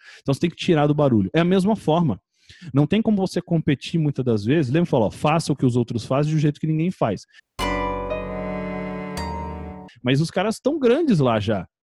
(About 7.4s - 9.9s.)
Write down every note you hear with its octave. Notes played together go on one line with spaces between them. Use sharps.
F#1 F#2 D4 B4 D5 C6
D3 F#3 D#5
D#2 A#5